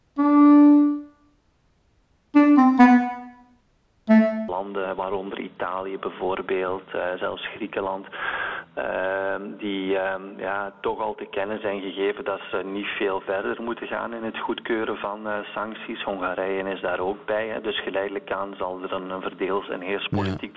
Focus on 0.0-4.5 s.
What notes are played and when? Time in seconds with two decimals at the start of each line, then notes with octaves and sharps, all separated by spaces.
0.18 D4
2.35 D4
2.57 C4
2.79 B3
4.09 A3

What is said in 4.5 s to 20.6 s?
landen, waaronder Italië bijvoorbeeld, uh, zelfs Griekenland, uh, die ja, toch al te kennen zijn gegeven dat ze niet veel verder moeten gaan in het goedkeuren van uh, sancties. Hongarije is daar ook bij. Hè. Dus geleidelijk aan zal er een, verdeels- en heerspolitiek